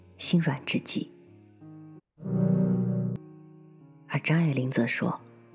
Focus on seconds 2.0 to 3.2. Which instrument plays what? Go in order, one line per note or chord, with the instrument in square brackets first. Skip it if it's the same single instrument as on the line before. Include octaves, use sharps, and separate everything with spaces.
[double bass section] B2 D#3 F#3 G3